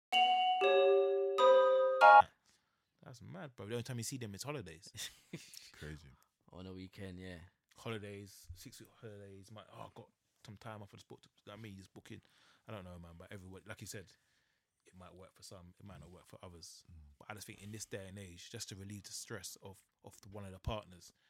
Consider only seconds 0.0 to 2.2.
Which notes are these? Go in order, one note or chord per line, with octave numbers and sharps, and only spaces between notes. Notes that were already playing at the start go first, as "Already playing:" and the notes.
F#5 F7 F#7
G4 C#5
C5 B5 D#6
D#5 F5 G#5 A#5 C#6 F6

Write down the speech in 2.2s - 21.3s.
that. That's mad, bro. The only time you see them is holidays. Crazy. on a weekend. Yeah, holidays, six week holidays. Might oh, I've got some time off for the sport. Like me, just booking. I don't know, man. But everyone, like you said, it might work for some. It might not work for others. But I just think in this day and age, just to relieve the stress of of the, one of the partners,